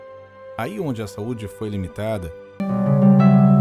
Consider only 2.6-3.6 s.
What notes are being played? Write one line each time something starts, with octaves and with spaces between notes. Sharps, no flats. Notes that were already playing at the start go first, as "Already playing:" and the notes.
Already playing: G3 D5
B1
C#3
G3
F#3 E5